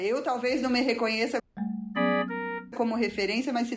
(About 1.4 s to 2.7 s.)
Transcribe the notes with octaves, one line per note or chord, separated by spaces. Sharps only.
G3 A3
F#3 B3 C#4 G#4 D5 B5
A#4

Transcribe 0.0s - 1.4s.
Eu talvez não me reconheça